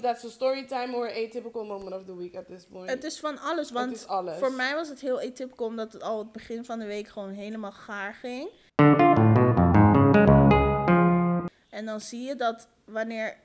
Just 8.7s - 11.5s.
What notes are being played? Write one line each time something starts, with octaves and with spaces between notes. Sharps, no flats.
D3
F4
A2
B2
F2
G#2
C#3
G#3
C#2
G#4
F3